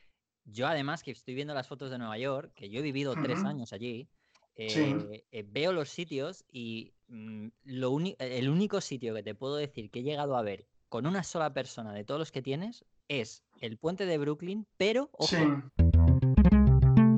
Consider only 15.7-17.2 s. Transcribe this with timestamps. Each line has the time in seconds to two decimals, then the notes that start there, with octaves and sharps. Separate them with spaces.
15.79 E2
15.93 E2
16.07 C3
16.22 C3
16.37 C2 G#3
16.45 F3
16.52 C2 G#3
16.67 C3
16.82 C3
16.97 A3